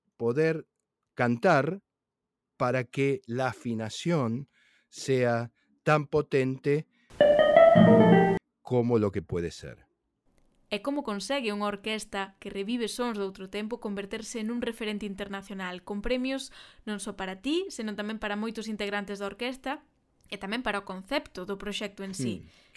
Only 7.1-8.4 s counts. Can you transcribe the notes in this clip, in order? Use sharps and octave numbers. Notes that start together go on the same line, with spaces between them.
D5
D#5
E5
B1 A2 F3 G#3 D#5
A#4
A4
G4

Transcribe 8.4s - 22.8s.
como lo que puede ser. E como consegue unha orquesta que revive sons de outro tempo converterse nun referente internacional, con premios non só para ti, senón tamén para moitos integrantes da orquesta e tamén para o concepto do proxecto en sí. Hmm,